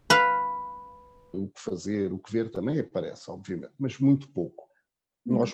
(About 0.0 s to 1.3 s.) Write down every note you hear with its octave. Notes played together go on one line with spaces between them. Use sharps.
B4 F5